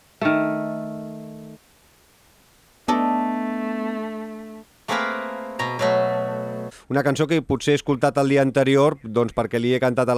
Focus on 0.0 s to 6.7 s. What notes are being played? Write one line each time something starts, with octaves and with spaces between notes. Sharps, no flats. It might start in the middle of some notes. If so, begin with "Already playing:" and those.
D#3 A3
A3 B3 D4 A4 D#5
A3 A#3 C4 G#4 B4 F5
B2 A#5
B2 F#3 A3